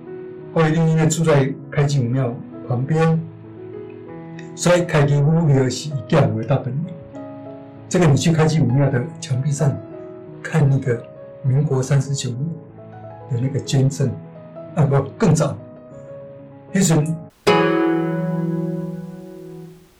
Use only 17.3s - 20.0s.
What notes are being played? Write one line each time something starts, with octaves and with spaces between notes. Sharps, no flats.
E3 F#3 G#4